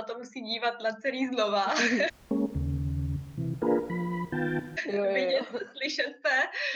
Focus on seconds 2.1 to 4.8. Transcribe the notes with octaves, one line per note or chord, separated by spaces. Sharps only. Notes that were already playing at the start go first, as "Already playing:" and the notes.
G#3 A#3 C#4
D#2 C#3
C3 E3
A#3 D4 F4 G#4 A#4 B4
F3 B5
D#3 B3 F4 G5 A5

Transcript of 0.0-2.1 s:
to musí dívat na celý znova,